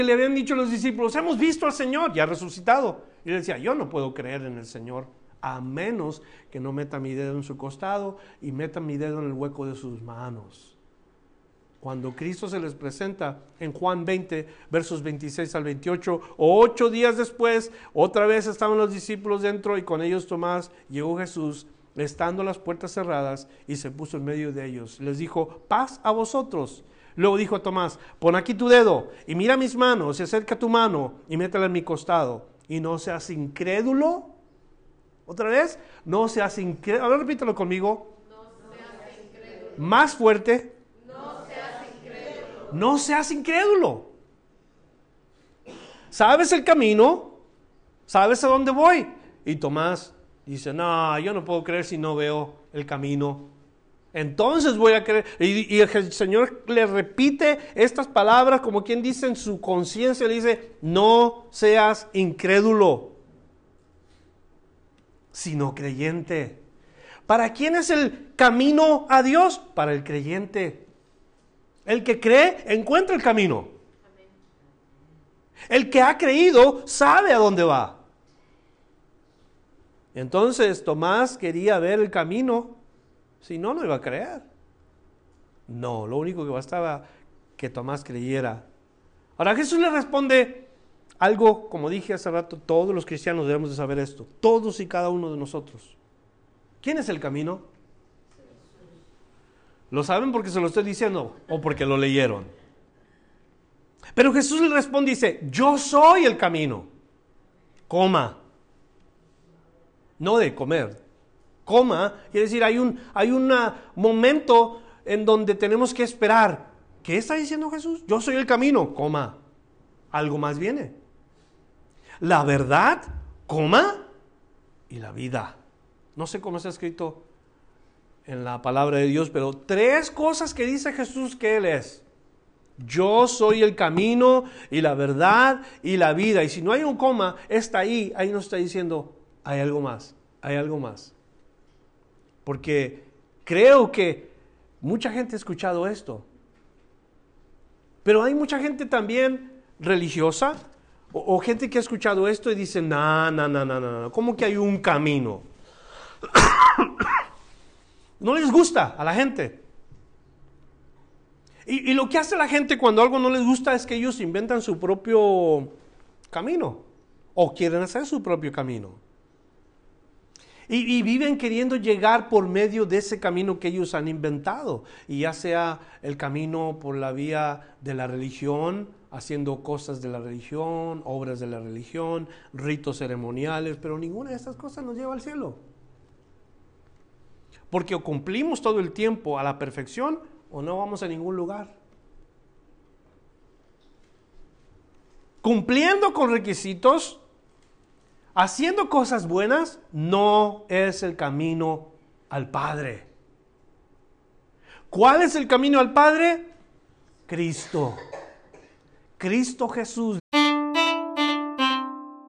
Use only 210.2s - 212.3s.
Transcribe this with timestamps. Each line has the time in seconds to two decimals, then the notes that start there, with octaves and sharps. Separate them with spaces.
210.33 D4
210.75 E4
211.17 D4
211.58 C4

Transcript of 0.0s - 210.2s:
le habían dicho los discípulos, hemos visto al Señor, ya resucitado. Y él decía, yo no puedo creer en el Señor a menos que no meta mi dedo en su costado y meta mi dedo en el hueco de sus manos. Cuando Cristo se les presenta en Juan 20, versos 26 al 28, ocho días después, otra vez estaban los discípulos dentro y con ellos Tomás llegó Jesús, estando las puertas cerradas, y se puso en medio de ellos. Les dijo, paz a vosotros. Luego dijo a Tomás, pon aquí tu dedo y mira mis manos, y acerca tu mano y métela en mi costado, y no seas incrédulo, otra vez, no seas incrédulo. Ahora repítelo conmigo. No seas incrédulo. Más fuerte. No seas incrédulo. No seas incrédulo. Sabes el camino, sabes a dónde voy. Y Tomás dice, no, yo no puedo creer si no veo el camino. Entonces voy a creer. Y, y el Señor le repite estas palabras como quien dice en su conciencia, le dice, no seas incrédulo sino creyente. ¿Para quién es el camino a Dios? Para el creyente. El que cree encuentra el camino. El que ha creído sabe a dónde va. Entonces Tomás quería ver el camino, si no, no iba a creer. No, lo único que bastaba que Tomás creyera. Ahora Jesús le responde, algo, como dije hace rato, todos los cristianos debemos de saber esto, todos y cada uno de nosotros. ¿Quién es el camino? ¿Lo saben porque se lo estoy diciendo o porque lo leyeron? Pero Jesús le responde y dice, yo soy el camino. Coma. No de comer. Coma. Quiere decir, hay un hay un momento en donde tenemos que esperar. ¿Qué está diciendo Jesús? Yo soy el camino. Coma. Algo más viene. La verdad, coma, y la vida. No sé cómo está escrito en la palabra de Dios, pero tres cosas que dice Jesús que Él es. Yo soy el camino y la verdad y la vida. Y si no hay un coma, está ahí. Ahí nos está diciendo, hay algo más, hay algo más. Porque creo que mucha gente ha escuchado esto. Pero hay mucha gente también religiosa o, gente que ha escuchado esto y dice, no, no, no, no, no, ¿cómo que hay un camino? no les gusta a la gente. Y, lo que hace la gente cuando algo no les gusta es que ellos inventan su propio camino o quieren hacer su propio camino. Y, y, viven queriendo llegar por medio de ese camino que ellos han inventado. Y ya sea el camino por la vía de la religión, haciendo cosas de la religión, obras de la religión, ritos ceremoniales, pero ninguna de estas cosas nos lleva al cielo. Porque o cumplimos todo el tiempo a la perfección o no vamos a ningún lugar. Cumpliendo con requisitos, haciendo cosas buenas, no es el camino al Padre. ¿Cuál es el camino al Padre? Cristo. Cristo Jesús